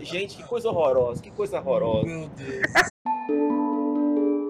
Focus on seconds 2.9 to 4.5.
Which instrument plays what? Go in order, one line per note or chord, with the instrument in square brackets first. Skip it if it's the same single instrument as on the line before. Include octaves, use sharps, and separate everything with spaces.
[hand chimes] B3 A5
D4 A4
B3 B5
D4 A4
D4
G#4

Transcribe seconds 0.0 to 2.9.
Gente, que coisa horrorosa, que coisa horrorosa. Meu Deus.